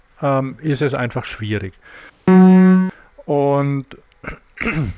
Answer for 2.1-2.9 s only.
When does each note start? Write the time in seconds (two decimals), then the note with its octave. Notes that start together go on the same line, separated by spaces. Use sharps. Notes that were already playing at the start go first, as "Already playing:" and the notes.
2.28 F#3